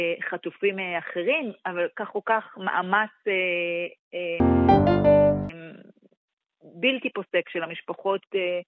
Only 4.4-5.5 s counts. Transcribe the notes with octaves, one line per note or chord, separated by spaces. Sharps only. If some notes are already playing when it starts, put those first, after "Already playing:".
Already playing: F2 C3 F3 A#3
G1 G2 D3 G3 D4 G4 G5
F4 F5
D4 D5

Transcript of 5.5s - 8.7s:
בלתי פוסק של המשפחות